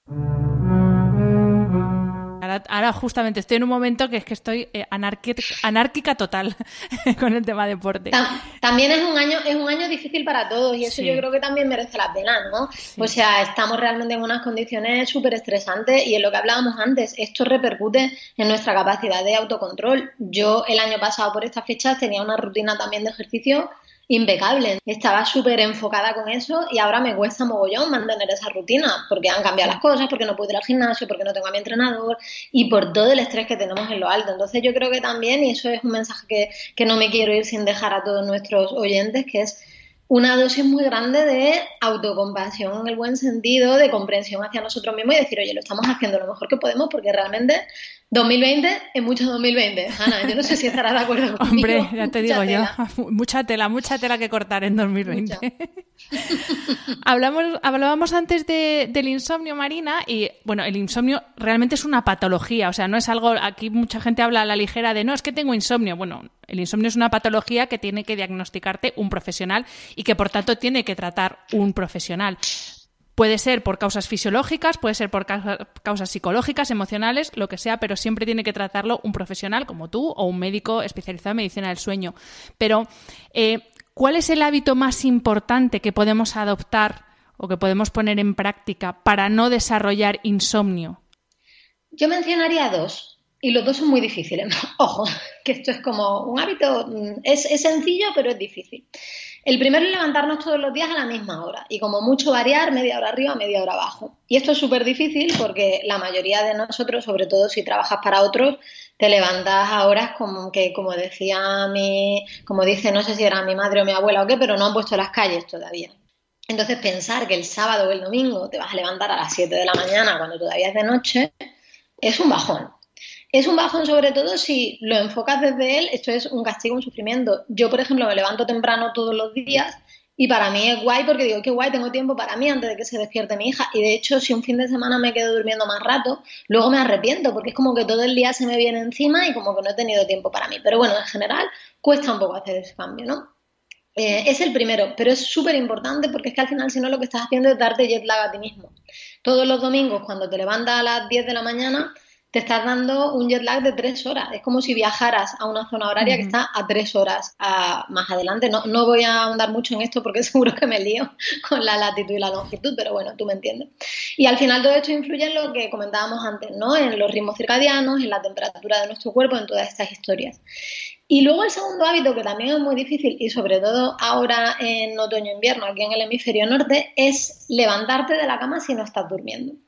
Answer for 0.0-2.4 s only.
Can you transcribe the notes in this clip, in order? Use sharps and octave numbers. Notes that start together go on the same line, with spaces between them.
C#2 B2 D3
F#3
G#3
F#3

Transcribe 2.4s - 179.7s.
Ahora, justamente estoy en un momento que es que estoy eh, anárquica, total con el tema deporte. También es un año, es un año difícil para todos y eso yo creo que también merece la pena, ¿no? O sea, estamos realmente en unas condiciones súper estresantes y en lo que hablábamos antes, esto repercute en nuestra capacidad de autocontrol. Yo el año pasado por estas fechas tenía una rutina también de ejercicio impecable. Estaba súper enfocada con eso y ahora me cuesta mogollón mantener esa rutina porque han cambiado las cosas, porque no puedo ir al gimnasio, porque no tengo a mi entrenador y por todo el estrés que tenemos en lo alto. Entonces yo creo que también, y eso es un mensaje que, que no me quiero ir sin dejar a todos nuestros oyentes, que es una dosis muy grande de autocompasión en el buen sentido, de comprensión hacia nosotros mismos y decir, oye, lo estamos haciendo lo mejor que podemos porque realmente 2020 es mucho 2020. Ana, yo no sé si estarás de acuerdo conmigo. Hombre, ya te digo yo, mucha tela, mucha tela que cortar en 2020. Hablamos, hablábamos antes de, del insomnio, Marina, y bueno, el insomnio realmente es una patología, o sea, no es algo, aquí mucha gente habla a la ligera de, no, es que tengo insomnio. Bueno, el insomnio es una patología que tiene que diagnosticarte un profesional y que por tanto tiene que tratar un profesional. Puede ser por causas fisiológicas, puede ser por causas psicológicas, emocionales, lo que sea, pero siempre tiene que tratarlo un profesional como tú o un médico especializado en medicina del sueño. Pero, eh, ¿cuál es el hábito más importante que podemos adoptar o que podemos poner en práctica para no desarrollar insomnio? Yo mencionaría dos. Y los dos son muy difíciles. Ojo, que esto es como un hábito, mm, es, es sencillo, pero es difícil. El primero es levantarnos todos los días a la misma hora y como mucho variar media hora arriba, media hora abajo. Y esto es súper difícil porque la mayoría de nosotros, sobre todo si trabajas para otros, te levantas a horas como que, como decía mi, como dice, no sé si era mi madre o mi abuela o qué, pero no han puesto las calles todavía. Entonces pensar que el sábado o el domingo te vas a levantar a las 7 de la mañana cuando todavía es de noche es un bajón. Es un bajón sobre todo si lo enfocas desde él, esto es un castigo, un sufrimiento. Yo, por ejemplo, me levanto temprano todos los días y para mí es guay porque digo, qué guay, tengo tiempo para mí antes de que se despierte mi hija. Y de hecho, si un fin de semana me quedo durmiendo más rato, luego me arrepiento porque es como que todo el día se me viene encima y como que no he tenido tiempo para mí. Pero bueno, en general cuesta un poco hacer ese cambio, ¿no? Eh, es el primero, pero es súper importante porque es que al final si no lo que estás haciendo es darte jet lag a ti mismo. Todos los domingos cuando te levantas a las 10 de la mañana te estás dando un jet lag de tres horas. Es como si viajaras a una zona horaria que está a tres horas más adelante. No, no voy a ahondar mucho en esto porque seguro que me lío con la latitud y la longitud, pero bueno, tú me entiendes. Y al final todo esto influye en lo que comentábamos antes, ¿no? En los ritmos circadianos, en la temperatura de nuestro cuerpo, en todas estas historias. Y luego el segundo hábito, que también es muy difícil y sobre todo ahora en otoño-invierno aquí en el hemisferio norte, es levantarte de la cama si no estás durmiendo.